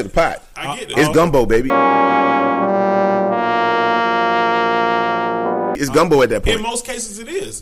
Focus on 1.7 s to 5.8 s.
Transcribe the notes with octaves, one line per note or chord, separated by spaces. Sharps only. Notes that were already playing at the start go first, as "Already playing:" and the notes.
Already playing: B1 A#2 G3 A#3 C#4
G3
A#3
A#1 A#2 F#3
G3 B3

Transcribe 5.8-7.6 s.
It's gumbo at that point. In most cases, it is.